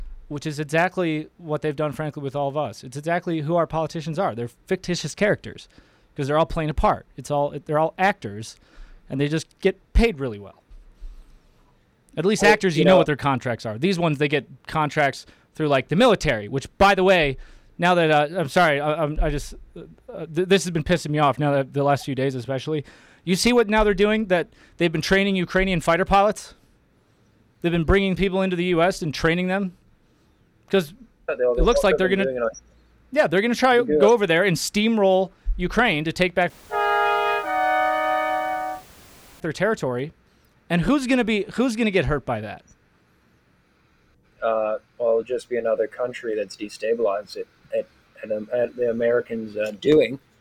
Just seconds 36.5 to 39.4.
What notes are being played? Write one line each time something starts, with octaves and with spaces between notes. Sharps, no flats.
G#4 A#4 D#5 F5 G#5
D#4 D5 D#5 F#5